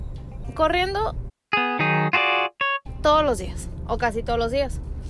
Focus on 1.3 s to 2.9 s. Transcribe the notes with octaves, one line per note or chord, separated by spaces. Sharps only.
B3 G#4
D#3 F#3 D#4 G#4
F4 F#4 G#4 B4 D5
C#5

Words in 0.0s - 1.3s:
corriendo